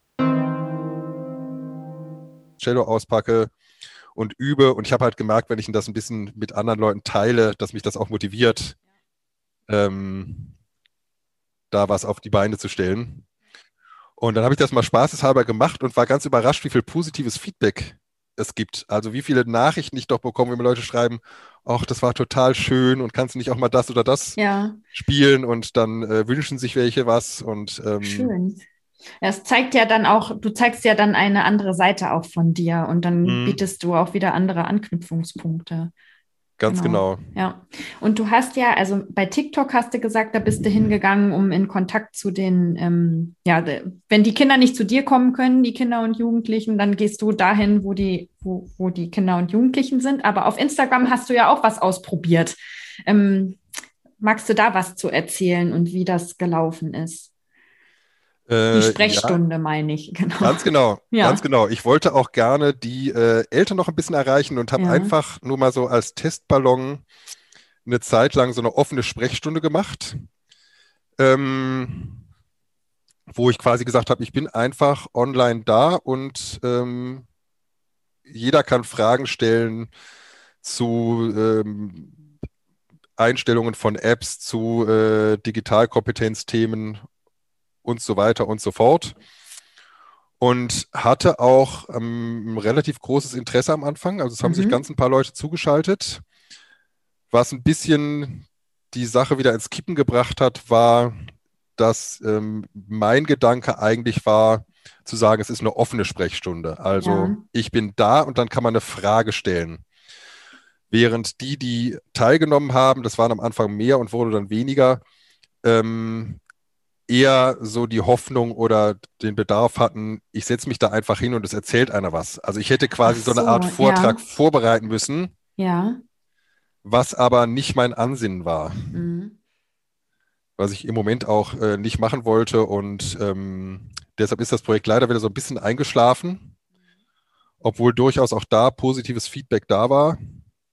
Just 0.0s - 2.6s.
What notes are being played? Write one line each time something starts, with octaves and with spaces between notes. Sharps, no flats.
D#3 E3 C4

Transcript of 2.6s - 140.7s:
Cello auspacke und übe. Und ich habe halt gemerkt, wenn ich das ein bisschen mit anderen Leuten teile, dass mich das auch motiviert, ähm, da was auf die Beine zu stellen. Und dann habe ich das mal spaßeshalber gemacht und war ganz überrascht, wie viel positives Feedback es gibt. Also wie viele Nachrichten ich doch bekomme, wenn mir Leute schreiben, ach, das war total schön und kannst du nicht auch mal das oder das ja. spielen und dann äh, wünschen sich welche was und ähm, schön. Es zeigt ja dann auch, du zeigst ja dann eine andere Seite auch von dir und dann mhm. bietest du auch wieder andere Anknüpfungspunkte. Ganz genau. genau. Ja. Und du hast ja, also bei TikTok hast du gesagt, da bist du hingegangen, um in Kontakt zu den, ähm, ja, wenn die Kinder nicht zu dir kommen können, die Kinder und Jugendlichen, dann gehst du dahin, wo die, wo, wo die Kinder und Jugendlichen sind. Aber auf Instagram hast du ja auch was ausprobiert. Ähm, magst du da was zu erzählen und wie das gelaufen ist? Die äh, Sprechstunde ja, meine ich, genau. Ganz genau, ja. ganz genau. Ich wollte auch gerne die äh, Eltern noch ein bisschen erreichen und habe ja. einfach nur mal so als Testballon eine Zeit lang so eine offene Sprechstunde gemacht, ähm, wo ich quasi gesagt habe, ich bin einfach online da und ähm, jeder kann Fragen stellen zu ähm, Einstellungen von Apps, zu äh, Digitalkompetenzthemen und so weiter und so fort. Und hatte auch ähm, relativ großes Interesse am Anfang. Also es haben mhm. sich ganz ein paar Leute zugeschaltet. Was ein bisschen die Sache wieder ins Kippen gebracht hat, war, dass ähm, mein Gedanke eigentlich war, zu sagen, es ist eine offene Sprechstunde. Also ja. ich bin da und dann kann man eine Frage stellen. Während die, die teilgenommen haben, das waren am Anfang mehr und wurde dann weniger, ähm, eher so die Hoffnung oder den Bedarf hatten, ich setze mich da einfach hin und es erzählt einer was. Also ich hätte quasi so, so, eine Art Vortrag ja. vorbereiten müssen. Ja. Was aber nicht mein Ansinnen war. Mhm. Was ich im Moment auch äh, nicht machen wollte und ähm, deshalb ist das Projekt leider wieder so ein bisschen eingeschlafen, obwohl durchaus auch da positives Feedback da war